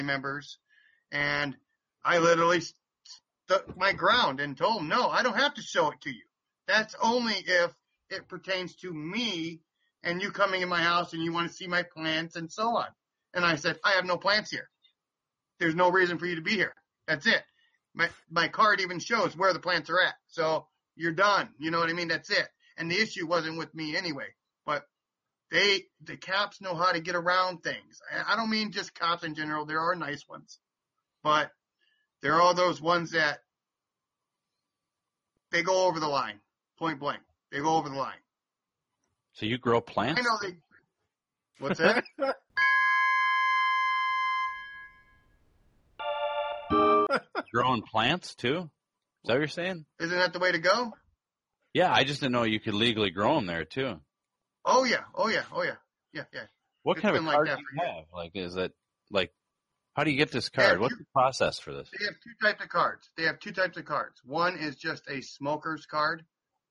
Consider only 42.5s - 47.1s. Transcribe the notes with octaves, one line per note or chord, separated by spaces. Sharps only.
C6 G#6 C#7
D5 F5 A5
A#3 D#4 G#4 D#5 G5 D6 E6